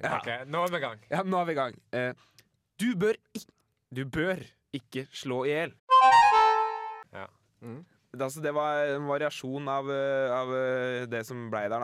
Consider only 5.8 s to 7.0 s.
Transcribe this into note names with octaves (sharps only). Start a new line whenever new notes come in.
C5
G5
A#5
G#5
A4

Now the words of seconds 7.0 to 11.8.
Ja. Det, altså, det var en variasjon av, eh, av eh, det som ble der.